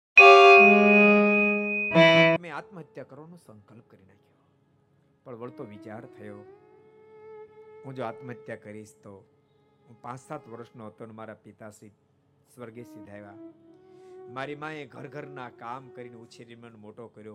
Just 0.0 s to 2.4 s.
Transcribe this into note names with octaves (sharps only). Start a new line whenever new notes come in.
G4 C#5 F5 D#7
G#3
E3 E4